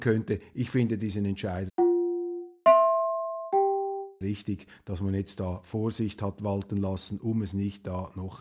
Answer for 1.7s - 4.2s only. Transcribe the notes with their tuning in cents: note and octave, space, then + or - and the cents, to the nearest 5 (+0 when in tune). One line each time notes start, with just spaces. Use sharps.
F4 +0 F#5 +0
E5 +0 C6 +25
G4 +0 G5 +0